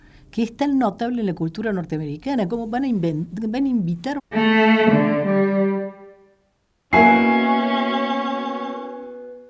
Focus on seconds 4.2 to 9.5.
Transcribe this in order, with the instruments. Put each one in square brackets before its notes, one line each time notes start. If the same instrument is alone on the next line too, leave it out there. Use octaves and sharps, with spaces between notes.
[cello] A3
D3
G3
[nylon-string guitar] A#3 E4 [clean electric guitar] B3 F#4 [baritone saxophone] C#4 [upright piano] G#5 C7